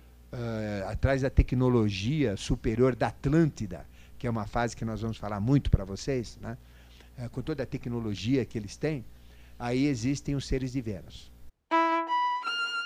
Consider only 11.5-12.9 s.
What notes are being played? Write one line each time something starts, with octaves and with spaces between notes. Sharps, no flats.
E4
B5
F6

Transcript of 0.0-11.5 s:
uh, atrás da tecnologia superior da Atlântida, que é uma fase que nós vamos falar muito para vocês, né? Uh, com toda a tecnologia que eles têm, aí existem os seres de Vênus.